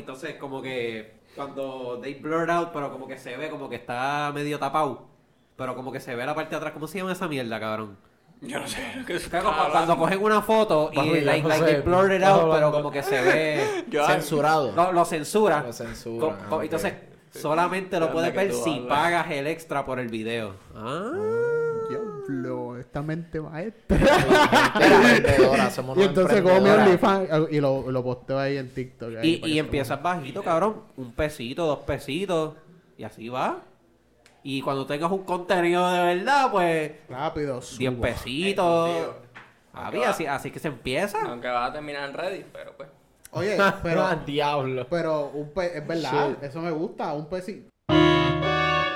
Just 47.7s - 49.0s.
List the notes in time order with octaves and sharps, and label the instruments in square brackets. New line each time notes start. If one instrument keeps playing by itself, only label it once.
[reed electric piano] D#2 D#3 D#5 [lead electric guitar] C3 B5 [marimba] D#4 [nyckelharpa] F4 C#5
[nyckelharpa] F#4 D5 [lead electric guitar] C#5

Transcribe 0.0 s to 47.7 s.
Entonces, como que cuando they blurred out, pero como que se ve como que está medio tapado. Pero como que se ve la parte de atrás. ¿Cómo se llama esa mierda, cabrón? Yo no sé lo que es. Cuando cogen una foto y Papi, like, no like sé, they blurred it out, pero como que se ve. Censurado. Lo censura. Lo censura, Co-. Entonces, solamente lo puedes ver si hablas. pagas el extra por el video. Ah. Diablo, esta mente maestra. Y entonces como mi. OnlyFans y lo, lo posteo ahí en TikTok. ahí Y, empiezas bajito, cabrón. Un pesito, dos pesitos. Y así va. Y cuando tengas un contenido de verdad, pues. Rápido, 10 subo. pesitos. Tío. Javi, así, así que se empieza. Aunque va a terminar en Reddit, pero pues. Oye, Pero diablo. pero un pe es verdad, eso me gusta, un pesito.